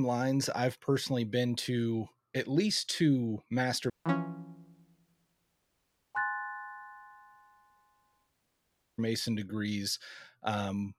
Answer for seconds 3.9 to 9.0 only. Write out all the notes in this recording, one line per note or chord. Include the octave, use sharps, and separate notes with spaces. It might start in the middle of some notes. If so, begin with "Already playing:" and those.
E3 F3 C#4
G#5 C6 F#6 A6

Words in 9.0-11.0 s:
mason degrees um,